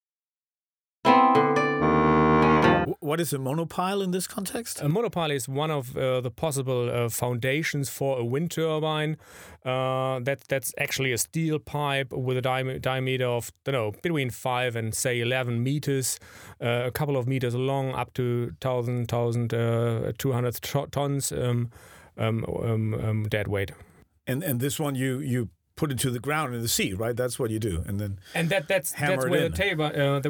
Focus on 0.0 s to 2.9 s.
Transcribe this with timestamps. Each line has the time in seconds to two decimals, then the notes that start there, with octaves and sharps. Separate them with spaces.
1.05 B3 C4 E4
1.35 D3
1.56 D5
1.81 D#2
2.42 C#4
2.62 G2 F3